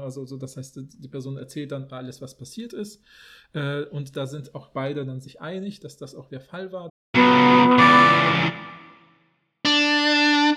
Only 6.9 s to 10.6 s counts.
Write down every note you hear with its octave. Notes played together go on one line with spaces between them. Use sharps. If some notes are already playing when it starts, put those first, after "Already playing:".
C#2 F#3 B3
C#2 E3 D5
D4